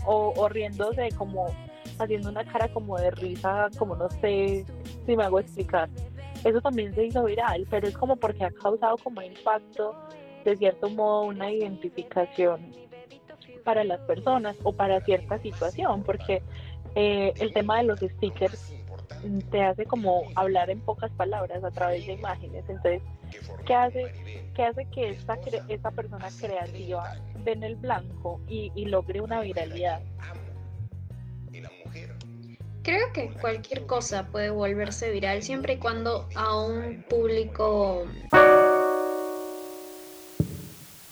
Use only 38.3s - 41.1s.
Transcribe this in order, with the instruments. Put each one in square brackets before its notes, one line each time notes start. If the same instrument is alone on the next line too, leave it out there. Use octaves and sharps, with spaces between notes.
[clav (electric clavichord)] D#4 F#4 C#5 D5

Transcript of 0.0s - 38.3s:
O, o riéndose como haciendo una cara como de risa, como no sé si me hago explicar. Eso también se hizo viral, pero es como porque ha causado como impacto, de cierto modo, una identificación para las personas o para cierta situación, porque eh, el tema de los stickers te hace como hablar en pocas palabras a través de imágenes. Entonces, ¿qué hace, qué hace que esta, esta persona creativa ve en el blanco y, y logre una viralidad? Creo que cualquier cosa puede volverse viral siempre y cuando a un público,